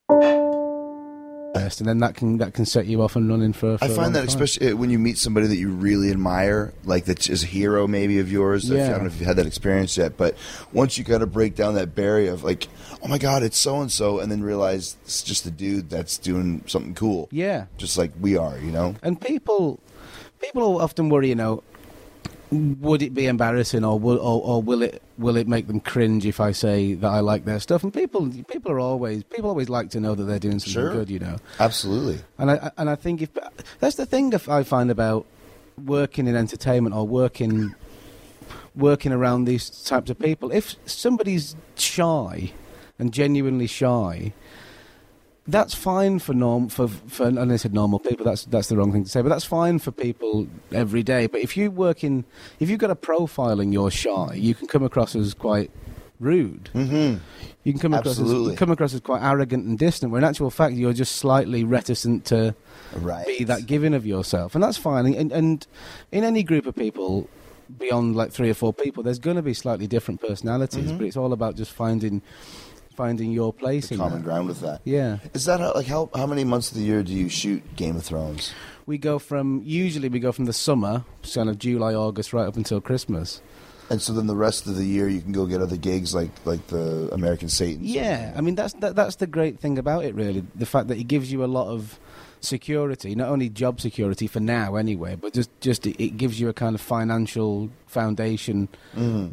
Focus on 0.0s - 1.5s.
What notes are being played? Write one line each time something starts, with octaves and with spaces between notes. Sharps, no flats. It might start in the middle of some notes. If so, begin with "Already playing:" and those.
D4